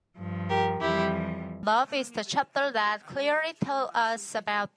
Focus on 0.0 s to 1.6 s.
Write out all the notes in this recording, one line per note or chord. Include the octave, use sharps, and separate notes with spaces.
G2 F3
G4 A#4
F2 E3 G3 E4 G4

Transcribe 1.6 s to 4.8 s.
love is the chapter that clearly tells us about